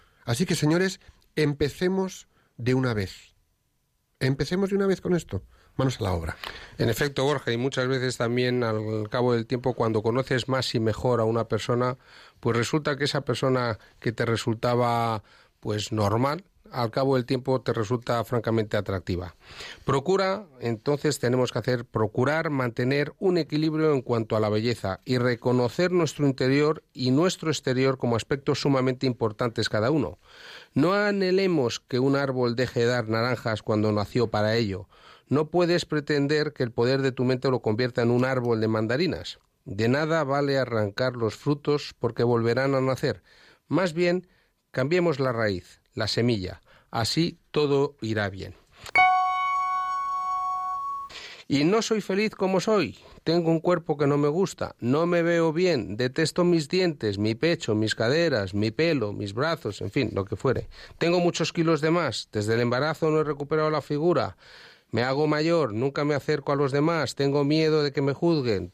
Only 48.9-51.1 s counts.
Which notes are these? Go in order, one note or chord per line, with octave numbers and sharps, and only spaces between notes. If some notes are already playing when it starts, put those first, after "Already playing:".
F#5 C#6 C#7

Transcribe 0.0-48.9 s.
Así que, señores, empecemos de una vez. Empecemos de una vez con esto. Manos a la obra. En efecto, Borja, y muchas veces también al cabo del tiempo, cuando conoces más y mejor a una persona, pues resulta que esa persona que te resultaba pues normal, al cabo del tiempo te resulta francamente atractiva. Procura, entonces tenemos que hacer, procurar mantener un equilibrio en cuanto a la belleza y reconocer nuestro interior y nuestro exterior como aspectos sumamente importantes cada uno. No anhelemos que un árbol deje de dar naranjas cuando nació para ello. No puedes pretender que el poder de tu mente lo convierta en un árbol de mandarinas. De nada vale arrancar los frutos porque volverán a nacer. Más bien, cambiemos la raíz, la semilla. Así todo irá bien.